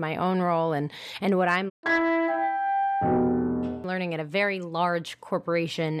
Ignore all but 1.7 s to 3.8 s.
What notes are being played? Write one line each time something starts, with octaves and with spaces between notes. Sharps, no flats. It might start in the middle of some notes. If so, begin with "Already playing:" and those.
E4 G#6 B6
G5
F1 B2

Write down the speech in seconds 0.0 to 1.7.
my own role and and what I'm